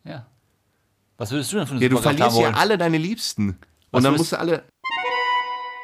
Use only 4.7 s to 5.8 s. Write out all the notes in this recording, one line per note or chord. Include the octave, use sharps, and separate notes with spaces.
C6
A#5
F#5
B4
B5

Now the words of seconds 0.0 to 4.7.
ja. Was würdest du denn für eine Ja, du verlierst ja alle deine Liebsten. Und Was dann würdest- musst du alle.